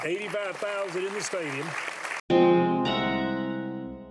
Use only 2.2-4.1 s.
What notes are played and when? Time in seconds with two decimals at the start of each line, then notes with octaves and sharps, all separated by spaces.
2.30 F3 G#3 C4
2.58 C3
2.85 C2 E5 F#5 A#5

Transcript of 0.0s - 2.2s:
85,000 in the stadium,